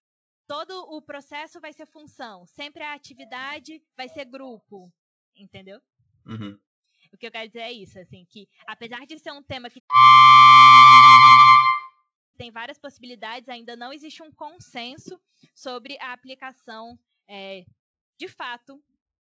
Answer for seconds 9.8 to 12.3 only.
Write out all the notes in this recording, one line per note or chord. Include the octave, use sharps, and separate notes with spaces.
C6 D6